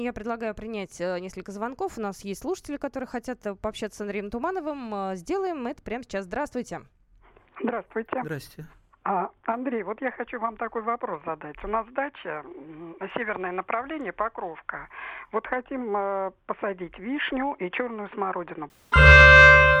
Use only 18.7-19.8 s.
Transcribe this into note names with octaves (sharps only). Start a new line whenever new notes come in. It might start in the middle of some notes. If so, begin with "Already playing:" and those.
D2 C5 D5 F6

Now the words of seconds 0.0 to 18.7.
Я предлагаю принять э, несколько звонков. У нас есть слушатели, которые хотят э, пообщаться с Андреем Тумановым. Э, сделаем это прямо сейчас. Здравствуйте. Здравствуйте. Здравствуйте. А, Андрей, вот я хочу вам такой вопрос задать. У нас дача, северное направление, Покровка. Вот хотим э, посадить вишню и черную смородину.